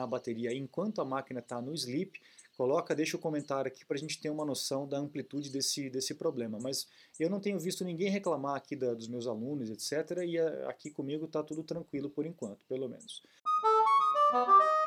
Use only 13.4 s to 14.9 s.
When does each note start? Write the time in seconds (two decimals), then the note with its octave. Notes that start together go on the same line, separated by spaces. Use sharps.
13.46 D#6
13.63 A4
13.86 C#6
14.00 D#6
14.15 D5
14.32 B3
14.47 G4
14.59 D#5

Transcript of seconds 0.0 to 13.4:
a bateria enquanto a máquina está no sleep, coloca, deixa o comentário aqui para a gente ter uma noção da amplitude desse, desse problema. Mas eu não tenho visto ninguém reclamar aqui da, dos meus alunos, etc. E a, aqui comigo está tudo tranquilo por enquanto, pelo menos.